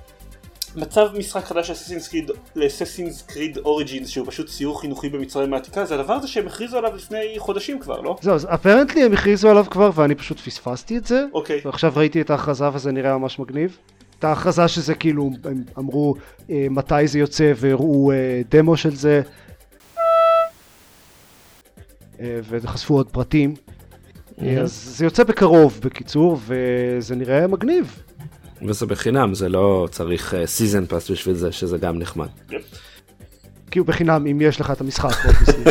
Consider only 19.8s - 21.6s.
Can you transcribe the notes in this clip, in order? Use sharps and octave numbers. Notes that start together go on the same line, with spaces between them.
E5